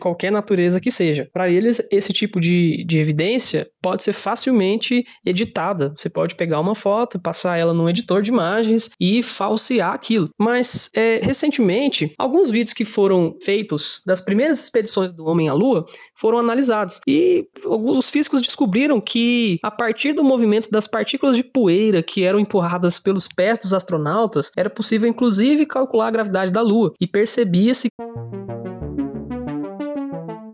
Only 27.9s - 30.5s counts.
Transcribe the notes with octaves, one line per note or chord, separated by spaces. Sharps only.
A#3
A#2
G3
A#2
F#3
D2
C#3
D2
B3
D3
G3
D4
C#4
E3
A3